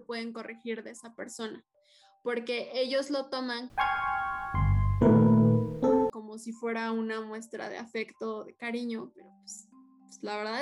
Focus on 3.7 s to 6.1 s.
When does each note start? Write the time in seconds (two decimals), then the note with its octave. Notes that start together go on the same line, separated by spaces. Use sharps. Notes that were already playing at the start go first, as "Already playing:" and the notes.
3.78 G5 G#5 C6 C#6 F6 G#6
4.54 G1 C6
5.01 A#2 D#3 A3 A#4 B4
5.82 C4 A4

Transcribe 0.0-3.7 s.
pueden corregir de esa persona, porque ellos lo toman